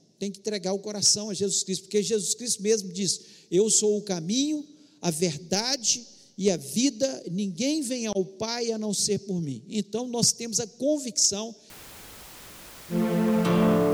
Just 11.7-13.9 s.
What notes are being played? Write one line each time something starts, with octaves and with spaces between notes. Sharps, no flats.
F3 A3
A2 D3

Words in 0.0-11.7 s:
tem que entregar o coração a Jesus Cristo, porque Jesus Cristo mesmo diz: Eu sou o caminho, a verdade e a vida, ninguém vem ao Pai a não ser por mim. Então nós temos a convicção